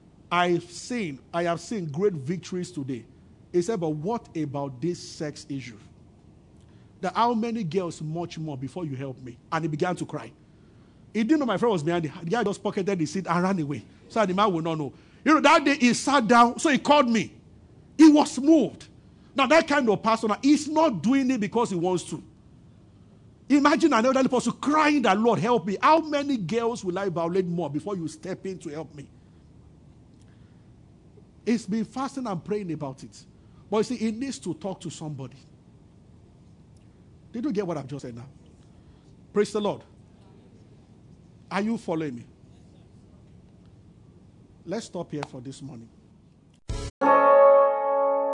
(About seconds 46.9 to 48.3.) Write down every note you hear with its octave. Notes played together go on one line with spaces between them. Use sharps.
C#4 A4 C#5 D#5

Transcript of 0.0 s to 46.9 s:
I've seen, I have seen great victories today. He said, but what about this sex issue? That how many girls much more before you help me? And he began to cry. He didn't know my friend was behind. The guy just pocketed the seat and ran away. So the man will not know. You know, that day he sat down, so he called me. He was moved. Now, that kind of person, he's not doing it because he wants to. Imagine an elderly person crying that, Lord, help me. How many girls will I violate more before you step in to help me? He's been fasting and praying about it. But you see, he needs to talk to somebody. Did you get what I've just said now? Praise the Lord. Are you following me? Let's stop here for this morning.